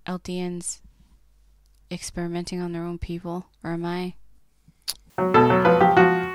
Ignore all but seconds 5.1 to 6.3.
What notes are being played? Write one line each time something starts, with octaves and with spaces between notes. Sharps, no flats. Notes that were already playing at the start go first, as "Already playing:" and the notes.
F#3
B2 A4
F#3
F3 B4
F3 G4
F3 F#4